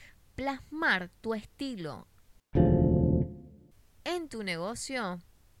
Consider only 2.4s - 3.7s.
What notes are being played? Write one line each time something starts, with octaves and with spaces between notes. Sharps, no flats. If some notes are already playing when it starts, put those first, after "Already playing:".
E1 D2 C#3 F3